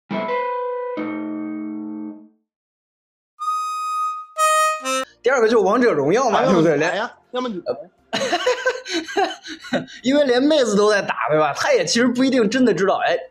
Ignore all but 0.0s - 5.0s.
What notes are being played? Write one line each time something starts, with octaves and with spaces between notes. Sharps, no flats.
G3 B3 E4 A4 C5 E5
B4 C5
A3 D#4
D#6
D#5
C4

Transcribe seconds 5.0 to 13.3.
第二个就是王者荣耀嘛，对不对？连呀，要么女的，因为连妹子都在打，对吧？他也其实不一定真的知道，哎，